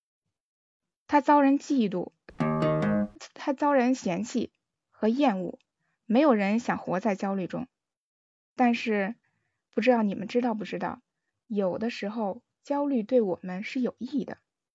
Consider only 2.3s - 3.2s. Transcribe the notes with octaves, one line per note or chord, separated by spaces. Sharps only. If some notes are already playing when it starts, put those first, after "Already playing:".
D#2
D#3
G#2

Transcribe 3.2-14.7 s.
它遭人嫌弃和厌恶，没有人想活在焦虑中。但是，不知道你们知道不知道，有的时候焦虑对我们是有益的。